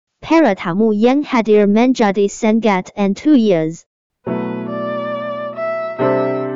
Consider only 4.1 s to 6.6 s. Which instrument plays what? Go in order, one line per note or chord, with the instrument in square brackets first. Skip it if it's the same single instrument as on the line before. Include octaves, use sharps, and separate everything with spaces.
[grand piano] B2 F#3 A3 E4 [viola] B4
[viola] D5
E5
[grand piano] C3 G3 D4 A4 C5 [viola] E5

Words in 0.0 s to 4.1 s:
Para tamu yang hadir menjadi sangat and two years.